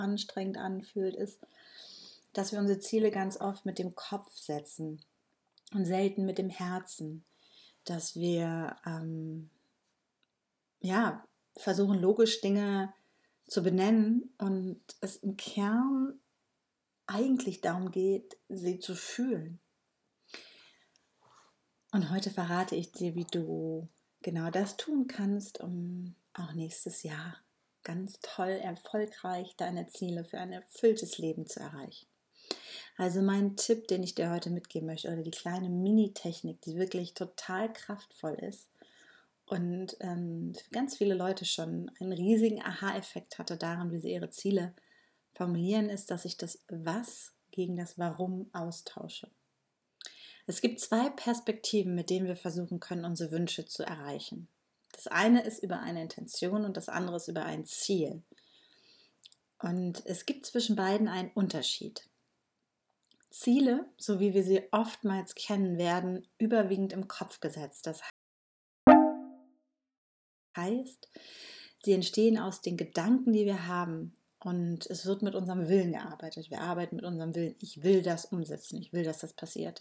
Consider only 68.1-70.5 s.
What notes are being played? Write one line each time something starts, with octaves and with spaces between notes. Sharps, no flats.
C4 D#4 D#5 F5 G5 A5